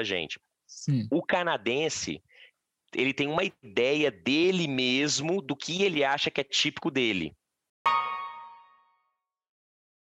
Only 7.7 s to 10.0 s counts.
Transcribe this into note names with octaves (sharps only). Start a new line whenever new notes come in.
A#5 C#6 D#6